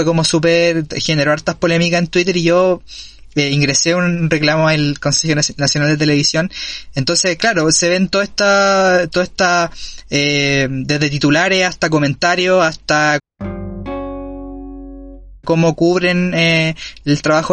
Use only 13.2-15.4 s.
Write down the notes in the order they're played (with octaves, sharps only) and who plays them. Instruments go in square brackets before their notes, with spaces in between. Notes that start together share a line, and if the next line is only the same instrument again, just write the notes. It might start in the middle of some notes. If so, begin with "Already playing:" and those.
[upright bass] F#1 [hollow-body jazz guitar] G2 F3
[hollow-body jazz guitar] C#4 F#4